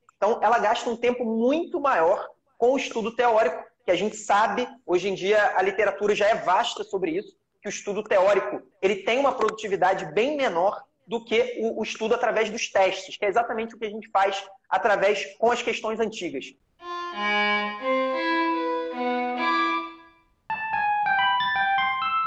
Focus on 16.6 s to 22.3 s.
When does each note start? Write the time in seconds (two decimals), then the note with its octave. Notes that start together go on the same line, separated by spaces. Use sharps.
16.81 F4
17.14 G#3
17.80 C4 C5
18.14 E4
18.51 B4
18.91 B3 F#5
19.36 E4 D6
20.50 A5
20.73 G#5
21.06 G5
21.19 B5
21.40 A6
21.56 G5
21.78 C6
22.02 E6